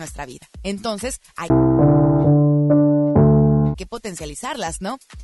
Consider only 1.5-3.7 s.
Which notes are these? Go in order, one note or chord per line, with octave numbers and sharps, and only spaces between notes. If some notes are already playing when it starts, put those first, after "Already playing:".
Already playing: C2
D3
D3
D4
D2